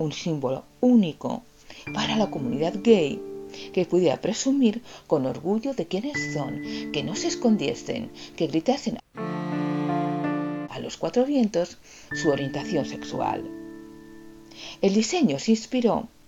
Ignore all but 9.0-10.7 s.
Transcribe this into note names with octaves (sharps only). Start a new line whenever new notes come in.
D3 F3 A3
D4
F4
D4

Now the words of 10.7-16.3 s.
a los cuatro vientos su orientación sexual. El diseño se inspiró